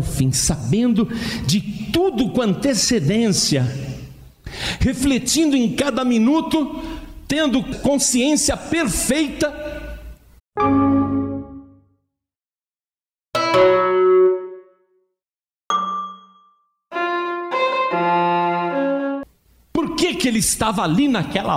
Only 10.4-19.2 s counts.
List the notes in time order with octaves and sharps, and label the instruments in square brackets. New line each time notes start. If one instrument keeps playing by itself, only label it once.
[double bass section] G1 D2 C#4 [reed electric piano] G#4 D6
[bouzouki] E4
F#3
[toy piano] D6
[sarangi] F4
C5
F3
C#4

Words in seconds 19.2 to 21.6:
por que, que ele estava ali naquela